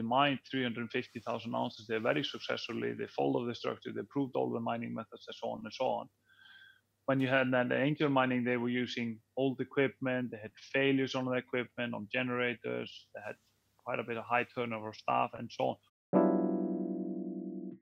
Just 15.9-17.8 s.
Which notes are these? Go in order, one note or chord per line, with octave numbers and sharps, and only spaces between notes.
F#3 G3 B3 D4 E4 F4